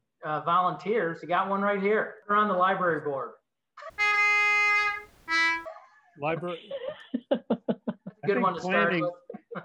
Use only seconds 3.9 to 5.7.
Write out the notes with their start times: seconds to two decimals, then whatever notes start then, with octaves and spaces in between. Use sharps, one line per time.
3.99 G#4
4.13 G#4
5.30 E4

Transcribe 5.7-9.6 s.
Library. Good one to start with.